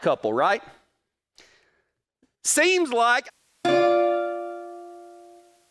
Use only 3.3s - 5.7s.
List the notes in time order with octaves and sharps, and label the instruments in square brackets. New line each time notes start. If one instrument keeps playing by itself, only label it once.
[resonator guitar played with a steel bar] F4 D5